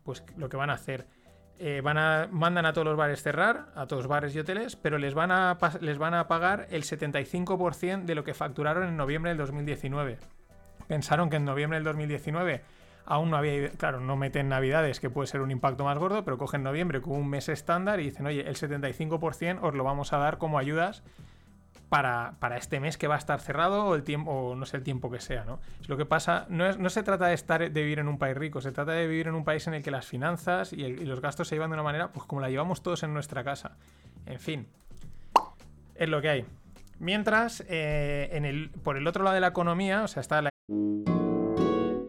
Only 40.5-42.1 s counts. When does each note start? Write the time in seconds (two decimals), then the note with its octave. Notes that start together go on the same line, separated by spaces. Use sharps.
40.69 G#2
41.06 A#1 A2 F#3 D#5 C6
41.57 D#1 F#4 G#4 B4 C#5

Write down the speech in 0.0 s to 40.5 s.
Pues lo que van a hacer. Eh, van a, mandan a todos los bares cerrar, a todos los bares y hoteles, pero les van a, les van a pagar el 75% de lo que facturaron en noviembre del 2019. Pensaron que en noviembre del 2019 aún no había, claro, no meten navidades, que puede ser un impacto más gordo, pero cogen noviembre como un mes estándar y dicen, oye, el 75% os lo vamos a dar como ayudas para, para este mes que va a estar cerrado o el tiempo, o no sé el tiempo que sea, ¿no? Es lo que pasa, no, es, no se trata de estar de vivir en un país rico, se trata de vivir en un país en el que las finanzas y, los gastos se llevan de una manera, pues como la llevamos todos en nuestra casa. En fin, es lo que hay. Mientras, eh, en el, por el otro lado de la economía, o sea, está la